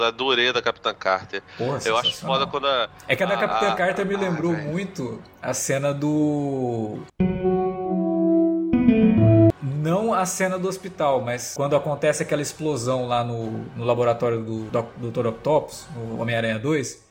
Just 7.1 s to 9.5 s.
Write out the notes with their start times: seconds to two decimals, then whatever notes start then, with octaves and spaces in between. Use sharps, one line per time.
7.20 F#3
7.42 F#4
7.86 E4
8.73 B3
8.88 A3
9.02 F#3
9.17 A2 E4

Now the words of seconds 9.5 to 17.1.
Não a cena do hospital, mas quando acontece aquela explosão lá no, no laboratório do Dr. Octopus, no Homem-Aranha 2.